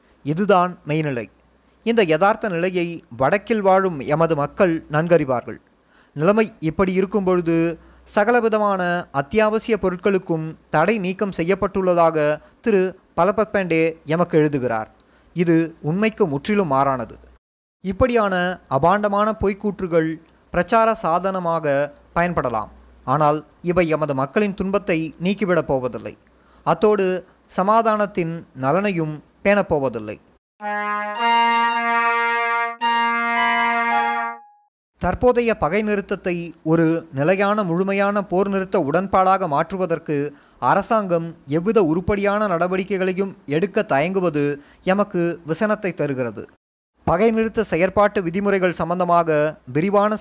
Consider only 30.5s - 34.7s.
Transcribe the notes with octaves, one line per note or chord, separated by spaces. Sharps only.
G#3
A#3 A#5
A#3
A#3 A#5
B5
G#5